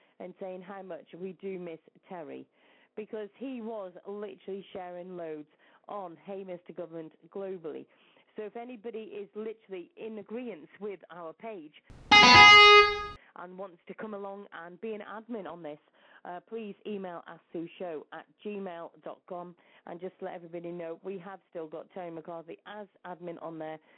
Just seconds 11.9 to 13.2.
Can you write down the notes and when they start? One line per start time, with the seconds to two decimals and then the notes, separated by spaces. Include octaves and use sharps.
12.12 G#4
12.24 B3
12.35 G#4